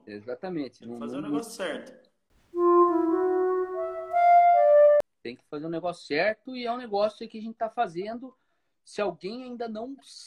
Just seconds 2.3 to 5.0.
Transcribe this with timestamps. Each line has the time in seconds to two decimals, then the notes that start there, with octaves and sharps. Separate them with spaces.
2.54 F4
2.89 E4
3.09 F#4
3.75 E5
4.13 F5
4.54 D5